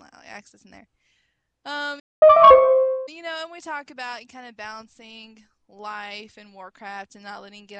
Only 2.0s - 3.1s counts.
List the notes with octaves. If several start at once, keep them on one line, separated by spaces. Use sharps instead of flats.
D#5
D6
E5
C#6
C5